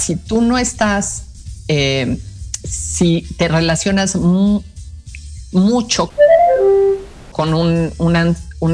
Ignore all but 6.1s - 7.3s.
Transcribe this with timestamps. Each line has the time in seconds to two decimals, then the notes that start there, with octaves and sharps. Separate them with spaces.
6.18 D5
6.28 E5
6.38 F5
6.48 C5
6.58 G4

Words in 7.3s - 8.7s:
con un,